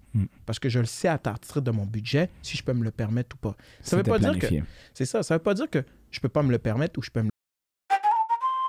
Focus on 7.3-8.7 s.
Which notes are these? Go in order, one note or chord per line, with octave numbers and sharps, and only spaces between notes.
G5
G#5
A#5
A5
A#5
C6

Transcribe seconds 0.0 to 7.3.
Mm. Parce que je le sais à partir de mon budget si je peux me le permettre ou pas. Ça veut pas dire que c'est ça. Ça veut pas dire que je peux pas me le permettre ou je peux me